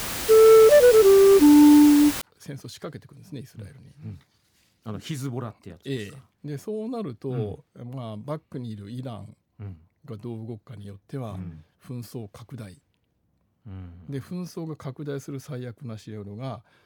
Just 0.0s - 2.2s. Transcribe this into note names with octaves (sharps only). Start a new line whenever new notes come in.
A4
D5
B4
A4
G4
D4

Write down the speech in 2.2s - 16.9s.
戦争仕掛けてくるんですねイスラエルに。うん。あのヒズボラってやつですか、ええ、でそうなると、まあ、バックにいるイランがどう動くかによっては、紛争拡大、で紛争が拡大する最悪なシナリオが、